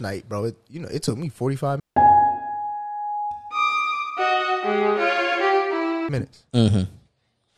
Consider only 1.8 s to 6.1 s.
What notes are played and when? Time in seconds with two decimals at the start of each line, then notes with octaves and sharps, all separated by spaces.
1.96 G#5
3.52 D6 D#6
4.17 F#4 D#5
4.61 G#3 G4
4.97 F4 C#5
5.41 G4
5.71 E4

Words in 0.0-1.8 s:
night, bro. It, you know, it took me 45